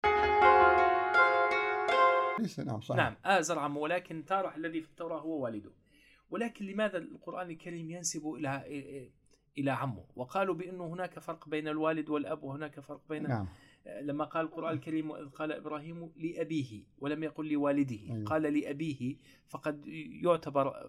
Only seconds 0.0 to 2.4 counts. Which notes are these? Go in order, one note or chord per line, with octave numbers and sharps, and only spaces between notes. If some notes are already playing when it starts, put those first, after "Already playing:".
F#4 G#4
G#4
F#4 C5 F5
F4
F#4
C5 F5
F#4
C5 F5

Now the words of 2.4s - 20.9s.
ليس نعم صحيح. نعم آزر عمه ولكن تارح الذي في التوراة هو والده. ولكن لماذا القرآن الكريم ينسب إلى إلى عمه؟ وقالوا بأنه هناك فرق بين الوالد والأب وهناك فرق بين نعم. لما قال القرآن الكريم قال إبراهيم لأبيه ولم يقل لوالده أيوة. قال لأبيه فقد يعتبر